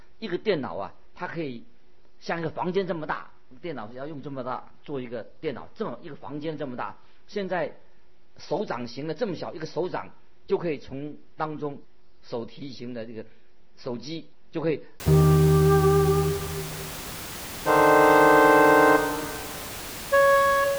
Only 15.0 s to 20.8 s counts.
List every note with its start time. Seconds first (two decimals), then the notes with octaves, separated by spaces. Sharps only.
15.06 E2 D#3 G4
17.66 D3 D#3 D4 D#4 C5
20.12 C#5